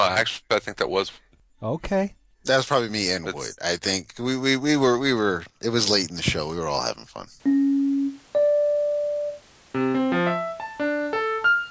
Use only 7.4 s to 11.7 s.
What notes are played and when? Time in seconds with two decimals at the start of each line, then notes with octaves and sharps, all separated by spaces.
7.46 C#4
8.35 D5
9.74 C3
9.94 C4
10.12 F3
10.27 E5
10.60 A5
10.80 D4
11.13 A4
11.44 F6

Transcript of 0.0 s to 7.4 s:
Actually, I think that was. okay. That was probably me and It's- Wood. I think we, we, we were we were. It was late in the show. We were all having fun.